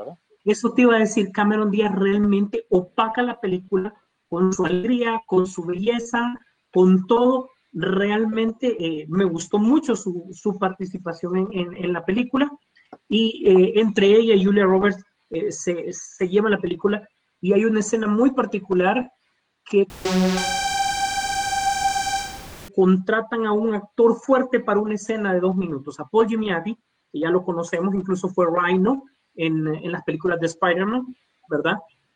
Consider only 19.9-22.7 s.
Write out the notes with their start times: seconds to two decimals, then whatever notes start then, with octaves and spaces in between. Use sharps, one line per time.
20.05 F#3
20.37 G5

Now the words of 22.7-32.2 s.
contratan a un actor fuerte para una escena de dos minutos, a Paul Giamatti, que ya lo conocemos, incluso fue Rhino en, en las películas de Spider-Man, ¿verdad?